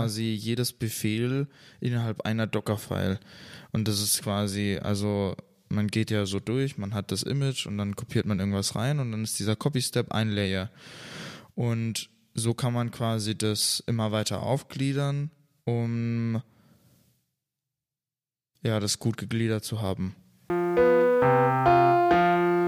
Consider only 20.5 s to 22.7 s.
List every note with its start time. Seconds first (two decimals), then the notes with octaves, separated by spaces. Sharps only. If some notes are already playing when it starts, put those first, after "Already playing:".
Already playing: F3
20.77 B3
21.22 C3
21.66 F4
22.11 F3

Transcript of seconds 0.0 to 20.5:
quasi jedes Befehl innerhalb einer Docker-File. Und das ist quasi, also man geht ja so durch, man hat das Image und dann kopiert man irgendwas rein und dann ist dieser Copy-Step ein Layer. Und so kann man quasi das immer weiter aufgliedern, um ja, das gut gegliedert zu haben.